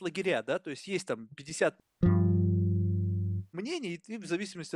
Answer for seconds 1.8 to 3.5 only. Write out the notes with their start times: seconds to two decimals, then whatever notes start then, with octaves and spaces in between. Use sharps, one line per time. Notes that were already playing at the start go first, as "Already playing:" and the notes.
2.03 G2 F3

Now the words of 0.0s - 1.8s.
лагеря, да, то есть есть там 50